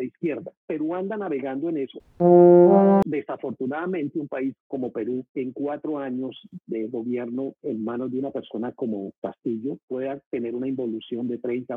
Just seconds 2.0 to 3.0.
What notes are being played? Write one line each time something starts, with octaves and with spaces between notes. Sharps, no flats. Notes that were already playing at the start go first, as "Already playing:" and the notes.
F3
G3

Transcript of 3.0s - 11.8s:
Desafortunadamente, un país como Perú, en cuatro años de gobierno en manos de una persona como Castillo, pueda tener una involución de 30